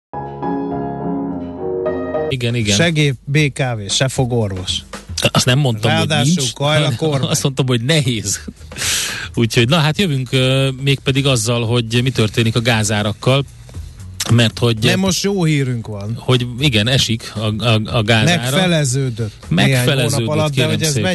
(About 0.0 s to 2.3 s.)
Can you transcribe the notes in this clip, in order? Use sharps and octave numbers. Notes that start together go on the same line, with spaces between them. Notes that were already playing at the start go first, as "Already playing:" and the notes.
C#2 G#5
C#3 F3 G#3 G#5
C#2 F5
C#3 F3 G#3
F2
D#3 F#3
F2 D#5
D#3 D#5